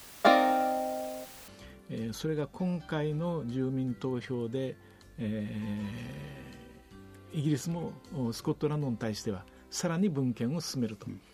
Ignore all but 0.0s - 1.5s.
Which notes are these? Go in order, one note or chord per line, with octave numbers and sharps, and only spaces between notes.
C4 D#4 A#4 D5 F5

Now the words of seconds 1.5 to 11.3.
えー、それが今回の住民投票で、えー、イギリスもスコットランドに対してはさらに文献を進めると。